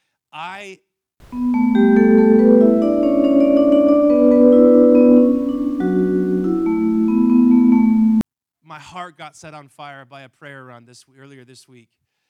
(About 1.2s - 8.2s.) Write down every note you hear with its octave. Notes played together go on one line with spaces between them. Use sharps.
B3
A3
G3 G4
A3 A4
A3 A4
B3 B4
E4 E5
D4 D5
C#4 C#5
C#4 C#5
D4 D5
D4 D5
D4 D5
D4 D5
B3 B4
B3 B4
E4
D4
B3
C#4
D4
F#3 F#4
E4
A3
B3
B3
A3
A3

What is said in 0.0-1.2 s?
I